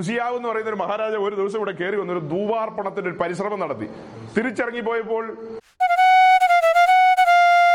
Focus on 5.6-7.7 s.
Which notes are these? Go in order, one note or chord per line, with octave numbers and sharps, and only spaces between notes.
F#5
F5
F#5
F#5
F5
E5
F5
F#5
F#5
F5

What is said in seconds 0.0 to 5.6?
ഉസിയാവ് എന്ന് പറയുന്ന ഒരു മഹാരാജാവ് ഒരു ദിവസം ഇവിടെ കയറി വന്നു ഒരു ദൂവാർപ്പണത്തിന്റെ ഒരു പരിശ്രമം നടത്തി. തിരിച്ചിറങ്ങി പോയപ്പോൾ